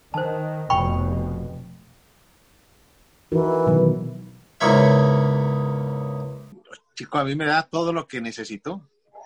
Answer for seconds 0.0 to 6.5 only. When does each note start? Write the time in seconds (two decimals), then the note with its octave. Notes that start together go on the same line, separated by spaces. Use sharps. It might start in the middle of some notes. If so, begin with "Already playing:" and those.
0.14 D#3 C5 A5
0.70 F1 B2 G5 B5 C#6
3.32 E3 D#4 F#4 A#4
3.67 B2 D#3 F#3
4.61 E2 G#2 C#3 A#3 C#5 E5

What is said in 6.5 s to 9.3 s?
chico, a mí me da todo lo que necesito.